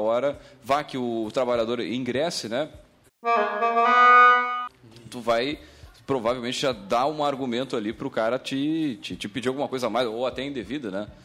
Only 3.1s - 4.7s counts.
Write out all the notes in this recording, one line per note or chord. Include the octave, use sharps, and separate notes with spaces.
A#3
G#3
A#3
A#3
B3